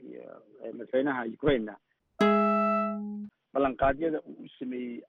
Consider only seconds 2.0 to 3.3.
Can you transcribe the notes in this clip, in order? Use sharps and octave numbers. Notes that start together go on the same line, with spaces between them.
G#3 G#4 E5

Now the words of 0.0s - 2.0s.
iyo madaxweynaha ukrainena